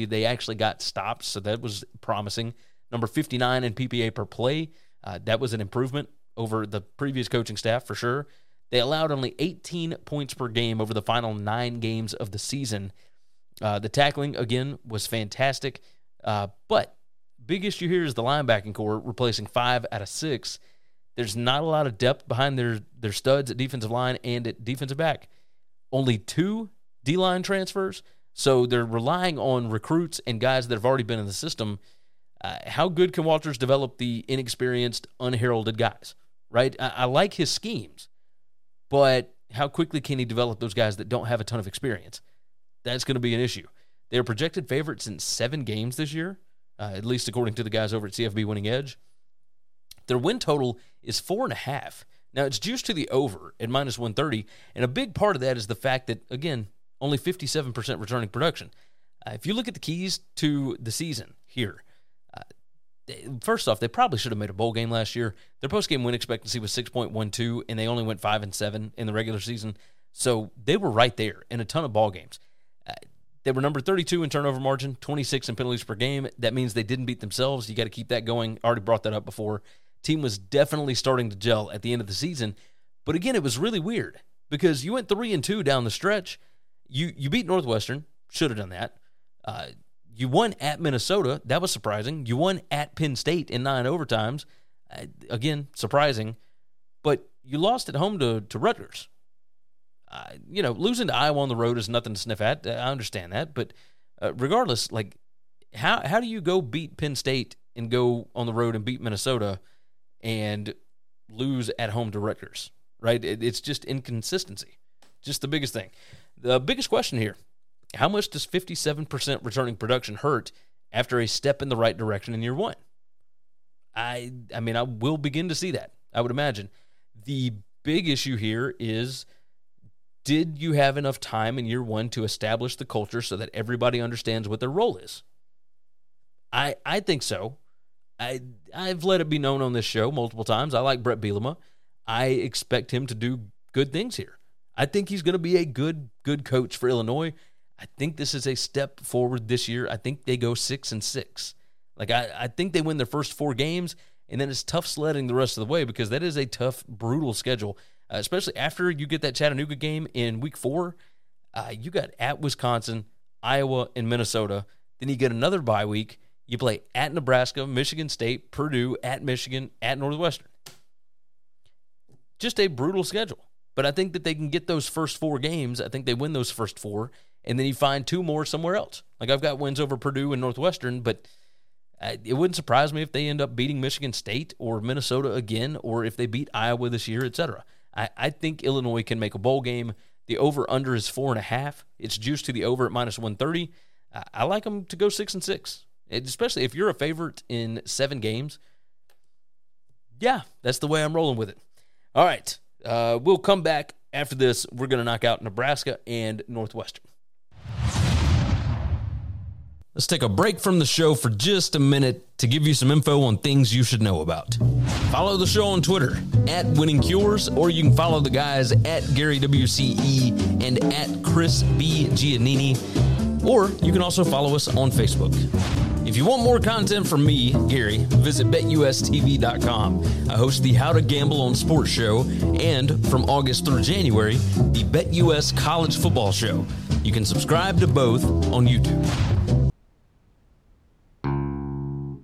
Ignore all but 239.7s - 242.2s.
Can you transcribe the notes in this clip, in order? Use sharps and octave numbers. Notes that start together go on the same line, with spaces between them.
C#2